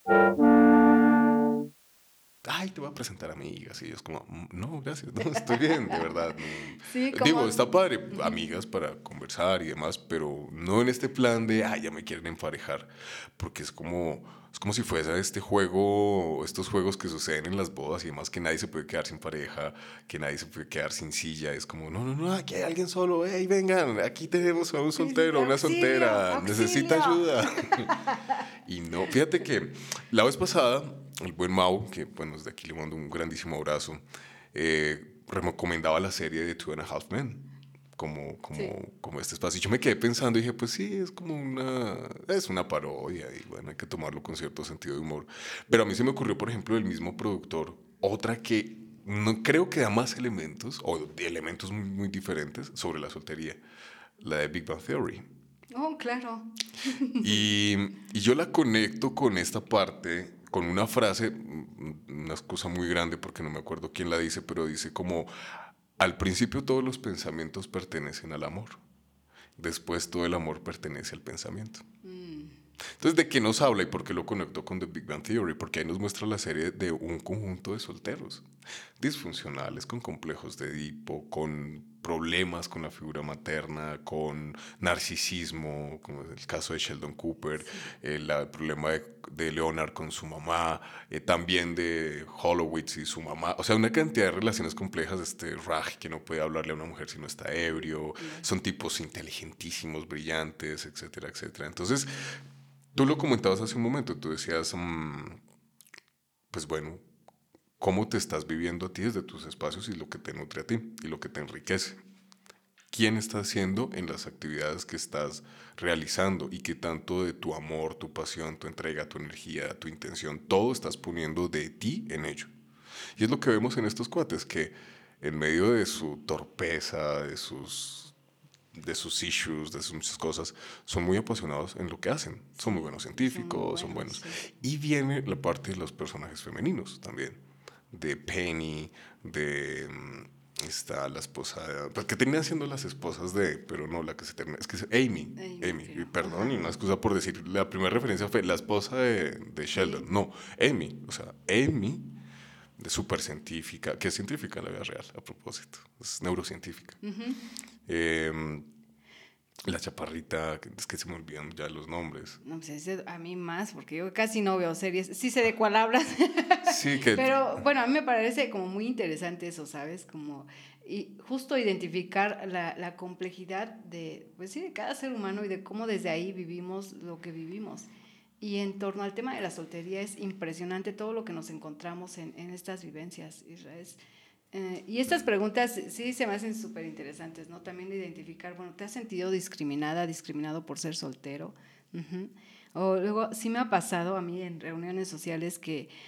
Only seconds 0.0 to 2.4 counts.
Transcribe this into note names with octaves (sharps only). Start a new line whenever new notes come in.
F2 A2 G3 F4 A#4 G5
D3 A#3 D4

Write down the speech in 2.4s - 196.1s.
Ay, te voy a presentar amigas. Y ellos como, mm, no, gracias, no, estoy bien, de verdad. Sí, Digo, está padre, amigas para conversar y demás, pero no en este plan de, ay, ya me quieren emparejar, porque es como como si fuese este juego, estos juegos que suceden en las bodas y demás, que nadie se puede quedar sin pareja, que nadie se puede quedar sin silla. Es como, no, no, no, aquí hay alguien solo, hey, vengan, aquí tenemos a un soltero, una soltera, necesita ayuda. y no, fíjate que la vez pasada, el buen Mau, que bueno, desde aquí le mando un grandísimo abrazo, eh, recomendaba la serie de Two and a Half Men como, como, como este espacio. Y yo me quedé pensando y dije, pues sí, es como una, es una parodia y bueno, hay que tomarlo con cierto sentido de humor. Pero a mí se me ocurrió, por ejemplo, el mismo productor, otra que no creo que da más elementos o de elementos muy, muy diferentes sobre la soltería, la de Big Bang Theory. Oh, claro. Y, y yo la conecto con esta parte con una frase, una cosa muy grande porque no me acuerdo quién la dice, pero dice como al principio todos los pensamientos pertenecen al amor. Después todo el amor pertenece al pensamiento. Entonces, ¿de qué nos habla y por qué lo conectó con The Big Bang Theory? Porque ahí nos muestra la serie de un conjunto de solteros disfuncionales, con complejos de Edipo, con problemas con la figura materna, con narcisismo, como es el caso de Sheldon Cooper, el, problema de, Leonard con su mamá, eh, también de Hollowitz y su mamá, o sea, una cantidad de relaciones complejas, este Raj que no puede hablarle a una mujer si no está ebrio, son tipos inteligentísimos, brillantes, etcétera, etcétera. Entonces, tú lo comentabas hace un momento, tú decías, mm, pues bueno, cómo te estás viviendo a ti desde tus espacios y lo que te nutre a ti y lo que te enriquece. ¿Quién está haciendo en las actividades que estás realizando y qué tanto de tu amor, tu pasión, tu entrega, tu energía, tu intención, todo estás poniendo de ti en ello? Y es lo que vemos en estos cuates, que en medio de su torpeza, de sus, de sus issues, de sus muchas cosas, son muy apasionados en lo que hacen. Son muy buenos científicos, son, buenos. Y viene la parte de los personajes femeninos también de Penny, de mm, está la esposa, de, pues, que terminan siendo las esposas de, pero no la que se termina, es que es Amy, Amy, perdón, y una excusa por decir, la primera referencia fue la esposa de, de Sheldon, no, Amy, o sea, Amy, de súper científica, que es científica en la vida real, a propósito, es neurocientífica. La chaparrita, es que se me olvidan ya los nombres. No, pues a mí más, porque yo casi no veo series. Sí sé de cuál hablas. Sí, que... Pero bueno, a mí me parece como muy interesante eso, ¿sabes? Como y justo identificar la, la, complejidad de, pues sí, de cada ser humano y de cómo desde ahí vivimos lo que vivimos. Y en torno al tema de la soltería es impresionante todo lo que nos encontramos en, en estas vivencias. Israel. Eh, y estas preguntas sí se me hacen súper interesantes, ¿no? También identificar, bueno, ¿te has sentido discriminada, discriminado por ser soltero? O luego, sí me ha pasado a mí en reuniones sociales que